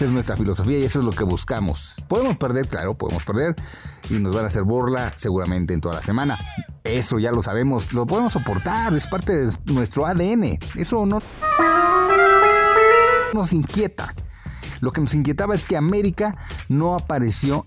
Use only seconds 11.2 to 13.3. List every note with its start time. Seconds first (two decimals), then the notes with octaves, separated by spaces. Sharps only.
11.42 D#5
11.51 D5
11.59 E4 D#5
11.76 F4
11.92 F#4
12.08 G4 E5
12.18 F5
12.27 E5
12.42 G#4
12.76 A4
12.91 A#4
13.07 B4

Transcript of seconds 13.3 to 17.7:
nos inquieta. Lo que nos inquietaba es que América no apareció